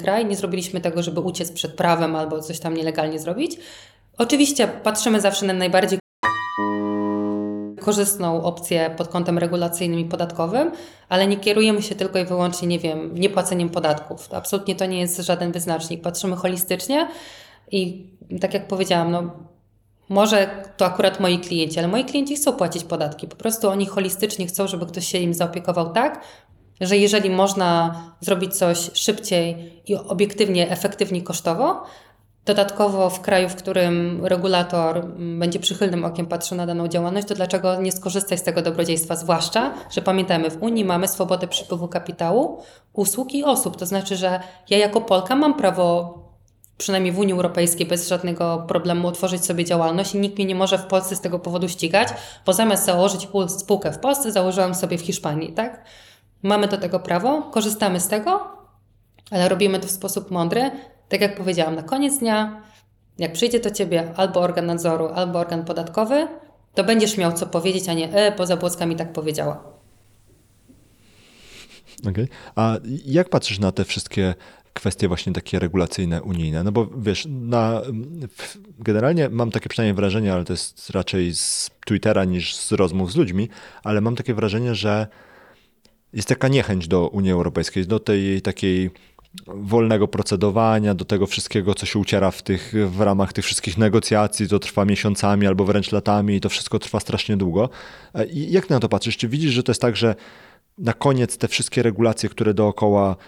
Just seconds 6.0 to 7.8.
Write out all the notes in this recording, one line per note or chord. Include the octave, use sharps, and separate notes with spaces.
B5 D6 A#6
G#2